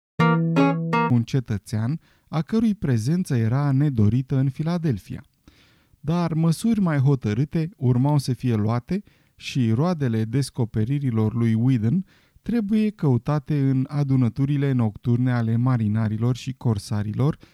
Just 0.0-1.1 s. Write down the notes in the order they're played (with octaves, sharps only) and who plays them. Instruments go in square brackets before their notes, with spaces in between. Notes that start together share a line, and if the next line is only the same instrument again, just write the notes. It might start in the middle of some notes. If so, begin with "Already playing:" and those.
[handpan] E3 [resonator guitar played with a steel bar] A#3
[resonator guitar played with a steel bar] C#4 G#4 C#5
A#3